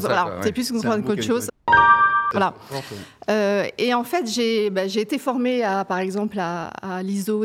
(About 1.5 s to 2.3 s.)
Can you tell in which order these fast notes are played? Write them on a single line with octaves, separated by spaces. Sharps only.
A#5 G6 D6